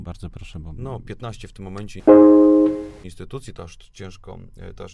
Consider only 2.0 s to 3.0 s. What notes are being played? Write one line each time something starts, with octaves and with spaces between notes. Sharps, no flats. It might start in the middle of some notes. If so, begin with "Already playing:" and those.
D#4 G#4 C5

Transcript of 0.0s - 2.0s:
bardzo proszę, bo... No, 15 w tym momencie